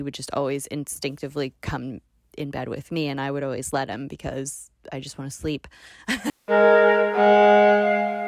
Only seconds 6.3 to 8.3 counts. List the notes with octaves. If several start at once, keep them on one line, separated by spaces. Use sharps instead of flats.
G#3 A#4
G#3 F#5
F5